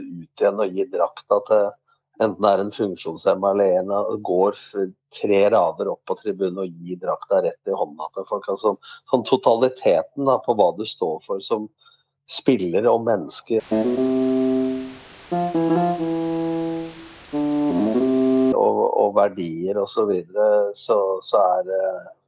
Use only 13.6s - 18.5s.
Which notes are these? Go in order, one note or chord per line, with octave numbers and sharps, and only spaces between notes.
A2
B2
C3
F3
E3
E3
F3
E3
D3
F2
G#2
A2
B2
C3